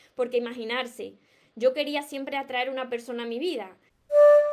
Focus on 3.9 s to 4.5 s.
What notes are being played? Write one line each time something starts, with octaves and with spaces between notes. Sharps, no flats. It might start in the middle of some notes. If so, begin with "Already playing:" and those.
D5